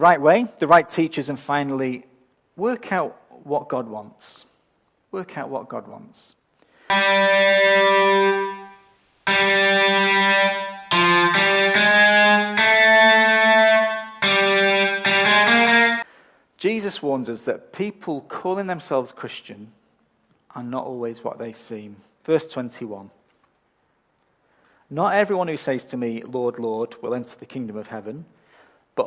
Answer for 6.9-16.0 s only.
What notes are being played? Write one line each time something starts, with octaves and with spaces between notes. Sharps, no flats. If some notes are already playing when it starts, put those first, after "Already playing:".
Already playing: G3
G3
F3
G3
G#3
A3
G3
G3
G#3
A#3
A#3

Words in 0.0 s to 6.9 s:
right way, the right teachers, and finally, work out what God wants. Work out what God wants.